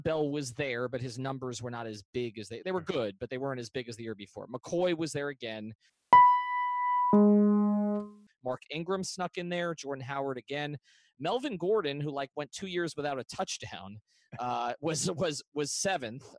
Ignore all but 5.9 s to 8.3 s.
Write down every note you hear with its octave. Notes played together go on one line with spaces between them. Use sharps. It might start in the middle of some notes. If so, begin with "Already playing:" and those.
B5
G#3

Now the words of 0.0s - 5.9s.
Bell was there, but his numbers were not as big as they they were good, but they weren't as big as the year before. McCoy was there again.